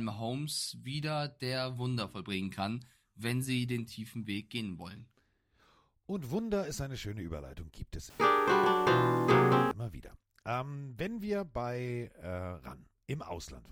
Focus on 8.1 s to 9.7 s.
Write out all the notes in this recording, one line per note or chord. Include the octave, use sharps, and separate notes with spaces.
D4 G4 G#4 A#4
G3 F#4 C5
F#3 D4
B2 E3 F4 C5
C3 F#3 A#3 G#4
C4 C#4